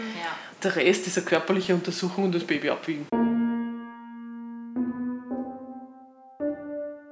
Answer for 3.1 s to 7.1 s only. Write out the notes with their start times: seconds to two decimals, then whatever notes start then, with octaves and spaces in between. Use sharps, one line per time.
3.12 A#3
4.76 B3
5.31 C4
6.40 D4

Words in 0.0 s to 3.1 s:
Ja. Der Rest ist eine körperliche Untersuchung und das Baby abwiegen.